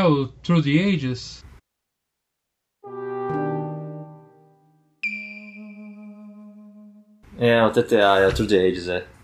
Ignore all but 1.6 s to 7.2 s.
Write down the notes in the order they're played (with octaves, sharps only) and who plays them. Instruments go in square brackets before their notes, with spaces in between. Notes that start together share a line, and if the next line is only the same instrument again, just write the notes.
[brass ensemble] B2 G4
[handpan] D#3 D4
[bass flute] G#3 [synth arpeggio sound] D7